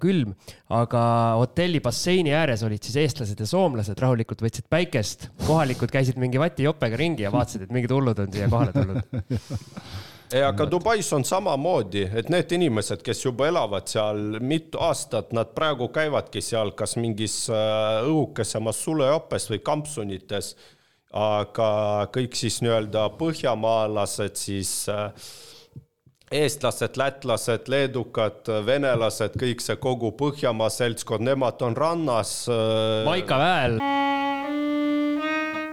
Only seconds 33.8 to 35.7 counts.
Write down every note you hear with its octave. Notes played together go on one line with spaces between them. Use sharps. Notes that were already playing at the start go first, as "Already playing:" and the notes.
Already playing: C#4
D4
D#4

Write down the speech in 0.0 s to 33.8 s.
külm. aga hotelli basseini ääres olid siis eestlased ja soomlased, rahulikult võtsid päikest. kohalikud käisid mingi vatijopega ringi ja vaatasid, et mingid hullud on siia kohale tulnud ei, aga Dubais on samamoodi, et need inimesed, kes juba elavad seal mitu aastat, nad praegu käivadki seal kas mingis äh, õhukesemas sulejopes või kampsunites aga kõik siis nii-öelda põhjamaalased siis äh, eestlased, lätlased, leedukad, venelased, kõik see kogu Põhjamaa seltskond, nemad on rannas. Äh, Maikaväel.